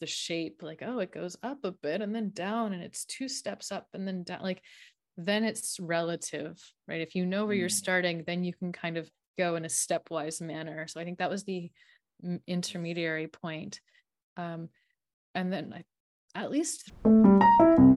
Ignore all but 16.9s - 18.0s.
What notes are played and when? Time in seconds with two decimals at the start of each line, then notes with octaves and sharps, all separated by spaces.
17.05 A3
17.24 G3
17.41 A#5
17.59 E4
17.78 C2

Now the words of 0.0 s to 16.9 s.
the shape, like oh, it goes up a bit and then down, and it's two steps up and then down, like then it's relative, right? If you know where mm. you're starting, then you can kind of go in a stepwise manner. So I think that was the intermediary point. Um, and then I, at least